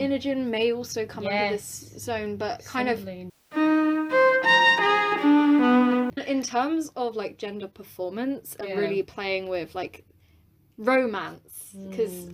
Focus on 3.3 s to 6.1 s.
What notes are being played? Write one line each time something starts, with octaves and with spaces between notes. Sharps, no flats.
D#4
C5
A#5
G#4
D4
B3